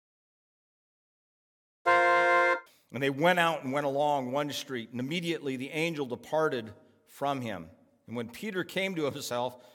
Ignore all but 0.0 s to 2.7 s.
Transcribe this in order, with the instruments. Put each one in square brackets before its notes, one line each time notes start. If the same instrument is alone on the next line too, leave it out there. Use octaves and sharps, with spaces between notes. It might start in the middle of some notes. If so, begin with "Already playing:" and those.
[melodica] F4 A#4 C5 F5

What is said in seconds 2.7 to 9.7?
And they went out and went along one street, and immediately the angel departed from him. And when Peter came to himself,